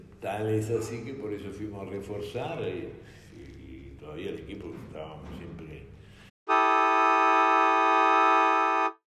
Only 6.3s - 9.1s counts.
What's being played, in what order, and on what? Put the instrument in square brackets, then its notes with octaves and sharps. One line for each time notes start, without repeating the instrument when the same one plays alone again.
[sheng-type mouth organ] E4 G4 A4 D#6